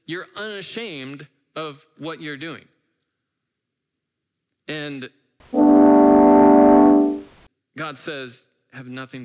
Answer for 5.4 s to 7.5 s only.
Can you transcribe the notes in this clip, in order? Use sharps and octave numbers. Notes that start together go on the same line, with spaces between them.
G3 A3 B3 D4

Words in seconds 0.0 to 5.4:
you're unashamed of what you're doing. And